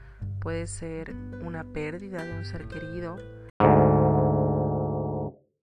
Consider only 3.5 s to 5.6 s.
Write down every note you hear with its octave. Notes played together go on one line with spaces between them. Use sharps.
D2 G#2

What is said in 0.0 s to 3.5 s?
puede ser una pérdida de un ser querido,